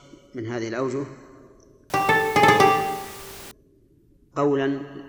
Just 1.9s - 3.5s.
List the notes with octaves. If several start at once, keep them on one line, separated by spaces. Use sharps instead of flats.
G4
A4
G#4
A4
G#4
G4